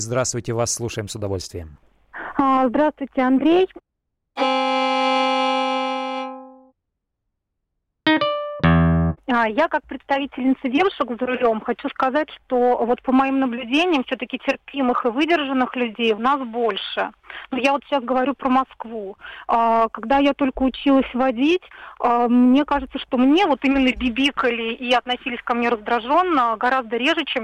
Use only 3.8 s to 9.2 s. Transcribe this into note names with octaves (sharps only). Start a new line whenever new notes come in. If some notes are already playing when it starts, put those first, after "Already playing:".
C4 G#5
D#4
D5
E2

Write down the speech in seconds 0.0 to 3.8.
Здравствуйте, вас слушаем с удовольствием. А, здравствуйте, Андрей.